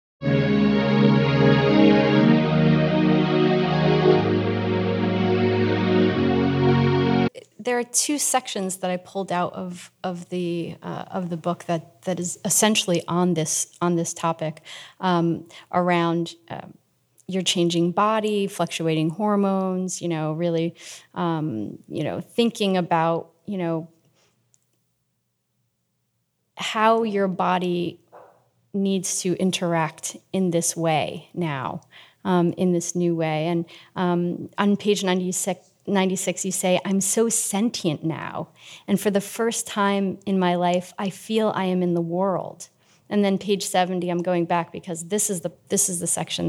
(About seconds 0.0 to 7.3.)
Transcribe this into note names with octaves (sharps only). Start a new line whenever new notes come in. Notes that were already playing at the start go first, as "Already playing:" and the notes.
D#2 C#3 G#3 C#5
A#4
G#4
D#4
D#2 D#3 F#3 A#3 D#4
D#4
F#4
G#4
G#2 F#3 A#3
F#4
D#4
F#2 C#3 A#3 F#4
A#4